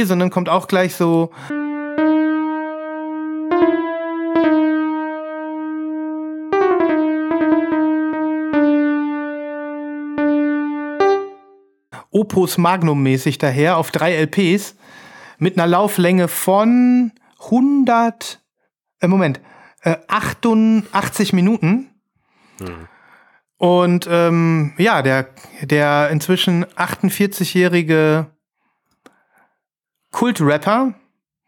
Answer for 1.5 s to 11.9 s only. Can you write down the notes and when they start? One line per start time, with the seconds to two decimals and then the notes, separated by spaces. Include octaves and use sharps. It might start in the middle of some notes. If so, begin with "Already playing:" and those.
Already playing: D4
1.98 D#4
3.51 F4
3.62 E4
4.35 E4
4.44 D#4
6.52 G4
6.61 F#4
6.71 F4
6.80 E4
6.89 D#4
7.31 E4
7.41 D#4
7.52 E4
7.72 D#4
8.13 D#4
8.53 D4
10.18 D4
11.00 G4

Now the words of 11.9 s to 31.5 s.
Opus Magnum-mäßig daher auf drei LPs mit einer Lauflänge von 100, äh, Moment, äh, 88 Minuten. Und ähm, ja, der, der inzwischen 48-jährige Kult-Rapper,